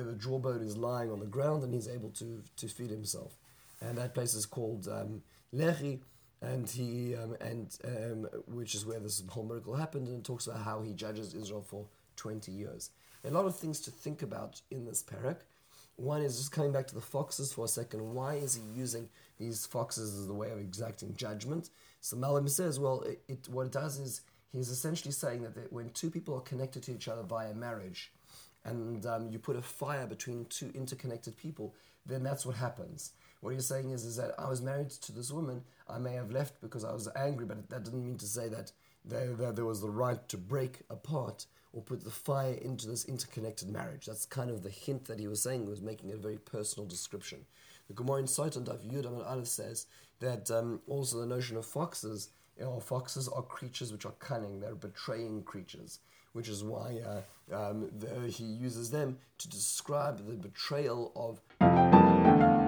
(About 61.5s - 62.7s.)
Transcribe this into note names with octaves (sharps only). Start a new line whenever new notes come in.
F2 C3 F3 F5
G5
F2 E3 G3 A#3 A5
E2 D3 A3 G5
F5